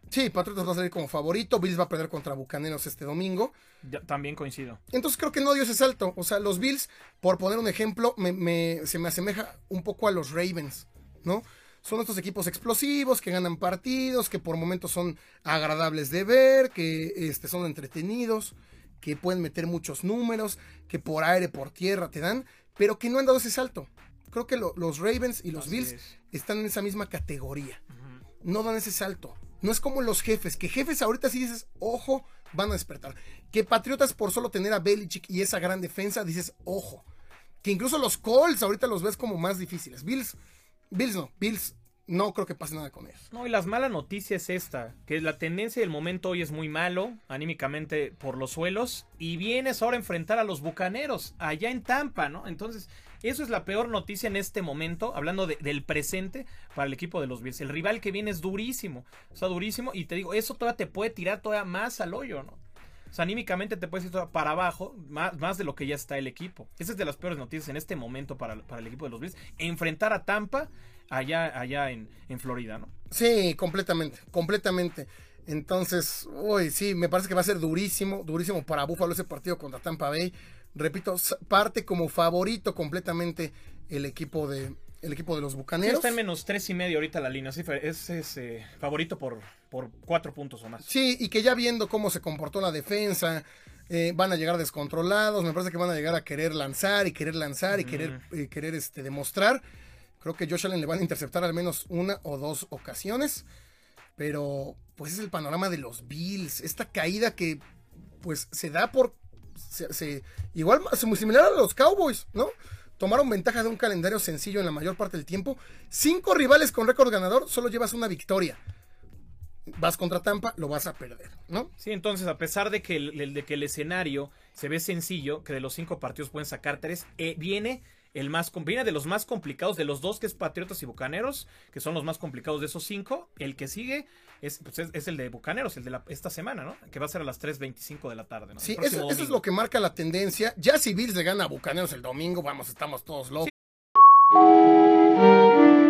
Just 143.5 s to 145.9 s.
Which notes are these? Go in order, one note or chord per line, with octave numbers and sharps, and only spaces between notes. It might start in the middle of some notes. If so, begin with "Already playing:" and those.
C#6
E4 G#4 F#5
G3 A#4
D4 E4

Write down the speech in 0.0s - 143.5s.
Sí, Patriotas va a salir como favorito. Bills va a perder contra Bucaneros este domingo. también coincido. Entonces creo que no dio ese salto. O sea, los Bills, por poner un ejemplo, se me asemeja un poco a los Ravens, ¿no? son estos equipos explosivos que ganan partidos, que por momentos son agradables de ver, que este, son entretenidos que pueden meter muchos números, que por aire, por tierra te dan, pero que no han dado ese salto. Creo que los Ravens y los Bills están en esa misma categoría. No dan ese salto. No es como los jefes, que jefes ahorita sí dices, ojo, van a despertar. Que Patriotas por solo tener a Belichick y esa gran defensa, dices, ojo. Que incluso los Colts ahorita los ves como más difíciles. Bills, Bills no, Bills no creo que pase nada con ellos. No, y las malas noticias es esta, que la tendencia del momento hoy es muy malo, anímicamente por los suelos, y vienes ahora a enfrentar a los Bucaneros, allá en Tampa, ¿no? Entonces, eso es la peor noticia en este momento, hablando del presente para el equipo de los Bills. El rival que viene es durísimo, sea, durísimo, y te digo, eso todavía te puede tirar todavía más al hoyo, ¿no? O sea, anímicamente te puedes ir para abajo, más, más, de lo que ya está el equipo. Esa es de las peores noticias en este momento para, para el equipo de los Bills. Enfrentar a Tampa allá, allá en, en Florida, ¿no? Sí, completamente, completamente. Entonces, uy, sí, me parece que va a ser durísimo, durísimo para Buffalo ese partido contra Tampa Bay. Repito, parte como favorito completamente el equipo de, el equipo de los Bucaneros. está en menos tres y medio ahorita la línea, sí, es, es eh, favorito por, por cuatro puntos o más. Sí, y que ya viendo cómo se comportó la defensa, eh, van a llegar descontrolados, me parece que van a llegar a querer lanzar y querer lanzar y querer, eh, querer este, demostrar. Creo que Josh Allen le van a interceptar al menos una o dos ocasiones. Pero, pues es el panorama de los Bills. Esta caída que, pues, se da por. Se, igual, muy similar a los Cowboys, ¿no? Tomaron ventaja de un calendario sencillo en la mayor parte del tiempo. Cinco rivales con récord ganador, solo llevas una victoria vas contra Tampa, lo vas a perder, ¿no? Sí, entonces a pesar de que el, de que el escenario se ve sencillo, que de los cinco partidos pueden sacar tres, eh, viene el más viene de los más complicados de los dos que es Patriotas y Bucaneros, que son los más complicados de esos cinco. El que sigue es, pues es, el de Bucaneros, el de la, esta semana, ¿no? Que va a ser a las 3.25 de la tarde, ¿no? Sí, eso, es lo que marca la tendencia. Ya si Bills le gana a Bucaneros el domingo, vamos, estamos todos locos.